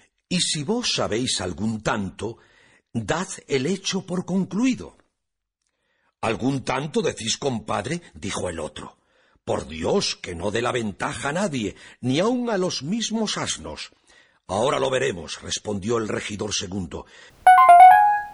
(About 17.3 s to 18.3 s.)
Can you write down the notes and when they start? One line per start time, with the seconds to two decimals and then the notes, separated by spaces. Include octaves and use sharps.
17.47 F#5
17.58 C6
17.69 F5
17.80 F#5
17.91 G#5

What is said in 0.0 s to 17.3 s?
y si vos sabéis algún tanto, dad el hecho por concluido. ¿Algún tanto decís, compadre? dijo el otro. Por Dios, que no dé la ventaja a nadie, ni aun a los mismos asnos. Ahora lo veremos, respondió el regidor segundo,